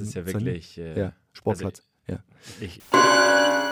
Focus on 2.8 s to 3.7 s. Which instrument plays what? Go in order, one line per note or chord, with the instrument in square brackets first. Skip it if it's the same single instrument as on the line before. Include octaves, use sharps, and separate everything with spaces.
[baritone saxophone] C#3 [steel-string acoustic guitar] D4 [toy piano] F#4 [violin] F#6